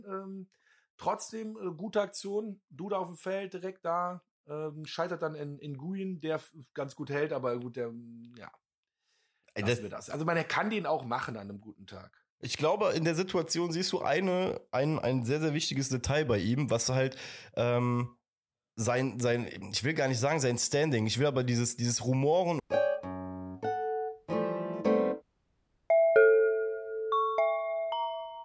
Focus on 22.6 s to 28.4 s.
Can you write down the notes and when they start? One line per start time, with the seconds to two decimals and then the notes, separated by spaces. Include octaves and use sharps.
22.70 G#4 C#5 D5 G5
23.03 F#2
23.63 A4 F#5
24.28 E3 F3 G3 A3
24.84 D#2 G3 A3 B3 C4
25.90 E5
26.16 A4
27.12 C#6
27.38 E5
27.92 A#5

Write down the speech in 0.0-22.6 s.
Ähm, trotzdem, äh, gute Aktion. Duda auf dem Feld, direkt da. Ähm, scheitert dann in, in Guin, der ganz gut hält, aber gut, der, ja. Das, das. Also man kann den auch machen an einem guten Tag. Ich glaube, in der Situation siehst du eine, ein, ein sehr, sehr wichtiges Detail bei ihm, was halt ähm, sein, sein, ich will gar nicht sagen sein Standing, ich will aber dieses, dieses Rumoren